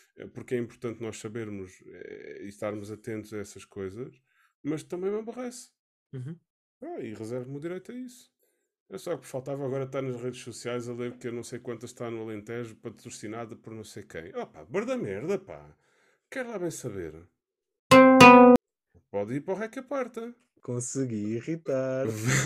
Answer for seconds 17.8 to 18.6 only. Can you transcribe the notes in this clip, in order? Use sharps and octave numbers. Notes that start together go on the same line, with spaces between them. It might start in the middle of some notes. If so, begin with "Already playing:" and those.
C4
B3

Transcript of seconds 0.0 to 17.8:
porque é importante nós sabermos e estarmos atentos a essas coisas, mas também me aborrece. Uhum. Ah, e reservo-me o direito a isso. É só que faltava agora estar nas redes sociais a ler que eu não sei quantas está no Alentejo patrocinada por não sei quem. Opa, barda merda, pá. Quer lá bem saber.